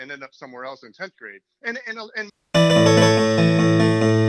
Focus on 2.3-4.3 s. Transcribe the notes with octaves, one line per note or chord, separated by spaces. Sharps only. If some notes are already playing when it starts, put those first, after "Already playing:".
E3 B4 D5
B4 D5
A2
A4 C#5
A3 A4 B4 C#5
A2
E3
A2
A3
A2